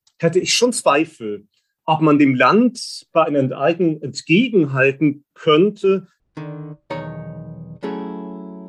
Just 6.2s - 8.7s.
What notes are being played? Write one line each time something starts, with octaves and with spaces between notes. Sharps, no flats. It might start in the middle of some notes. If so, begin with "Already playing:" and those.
D3 D#3
B1 E2 D#3 D#4 C#5 A#5
F#3 A3 C#4 E4 G#4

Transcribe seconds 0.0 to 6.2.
hätte ich schon Zweifel, ob man dem Land bei einer Enteignung entgegenhalten könnte.